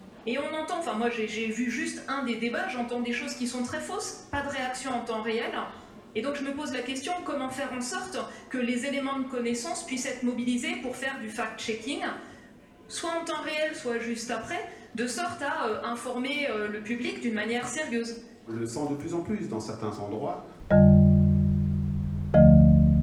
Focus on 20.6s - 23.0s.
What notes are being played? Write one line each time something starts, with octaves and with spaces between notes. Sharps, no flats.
F2 D3 G3 D#5
D2 D3 F3 A3 D#5